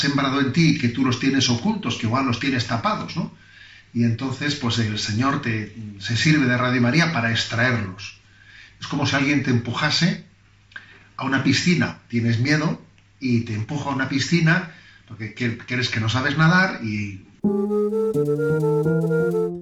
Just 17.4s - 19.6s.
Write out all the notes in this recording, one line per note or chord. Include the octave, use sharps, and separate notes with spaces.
G#3 G4
G#4
A4
D3 A4
A4
A#4
D#3
A4
E3 A#4
A4
A#4
F3
A4